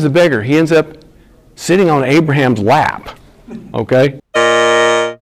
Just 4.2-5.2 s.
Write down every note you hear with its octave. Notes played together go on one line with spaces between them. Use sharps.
A#2 A#4 D#5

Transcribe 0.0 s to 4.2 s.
the beggar? He ends up sitting on Abraham's lap, okay?